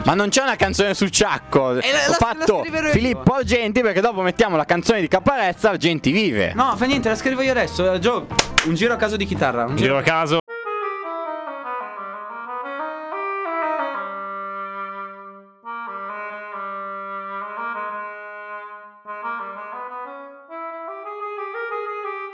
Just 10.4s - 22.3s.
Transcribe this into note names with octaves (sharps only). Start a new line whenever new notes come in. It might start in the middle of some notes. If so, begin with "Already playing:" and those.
A#4
G#4
G4
E4
D#4
C#4
B3
G#3
G3
G#3
A#3
B3
C#4
D#4
G4
E4
D#4
C#4
G3
A#3
G3
G#3
G#3
G3
G#3
A#3
G#3
G#3
G#3
A#3
G3
G#3
B3
B3
C#4
E4
E4
G4
G#4
G#4
G4
A#4
G#4
G#4
G4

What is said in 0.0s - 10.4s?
Ma non c'è una canzone su Ciacco. Eh, la- Ho la- fatto la scriverò io. Filippo Argenti perché dopo mettiamo la canzone di Caparezza, Argenti vive. No, fa niente, la scrivo io adesso. Eh, Gio, un giro a caso di chitarra. Un Giro a caso.